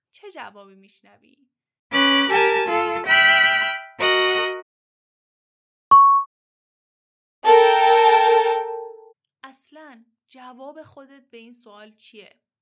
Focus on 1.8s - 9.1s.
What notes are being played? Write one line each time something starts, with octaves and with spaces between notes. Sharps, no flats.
C#4 B4 D6 F#6
G4 A#4 G#5 A5
F4 A4
E5 G5 B5 F6 F#6
F#4 A#4 D#5 F#5
C#6
A4 A#4 G5 A5